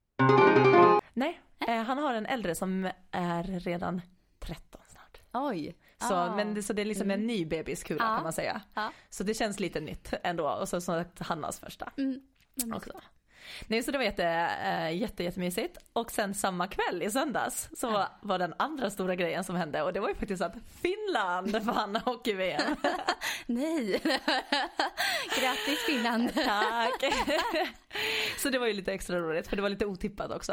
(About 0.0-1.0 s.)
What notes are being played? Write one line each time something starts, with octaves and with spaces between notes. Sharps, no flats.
C3
G#4
F3 G#3 G4
D#4
C3 G#4
G4
F3 G#3 F4 G#4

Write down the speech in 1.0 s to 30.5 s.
nej, eh, han har en äldre som är redan 13 snart. Oj. Så, Ah. men det, så det är liksom en ny bebiskula Ja. kan man säga. Ja. Så det känns lite nytt ändå och så som sagt Hannas första. Mm. Också. Nej så det var jätte, äh, jätte, jättemysigt. Och sen samma kväll i söndags så var, den andra stora grejen som hände och det var ju faktiskt att Finland vann hockey-VM. Nej. Grattis Finland. Tack! så det var ju lite extra roligt för det var lite otippat också.